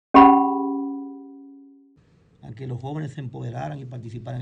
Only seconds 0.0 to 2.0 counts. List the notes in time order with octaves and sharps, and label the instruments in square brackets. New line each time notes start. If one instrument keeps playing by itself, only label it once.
[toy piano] C#4 G4 G#4 F#5 B5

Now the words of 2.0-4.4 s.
a que los jóvenes se empoderaran y participaran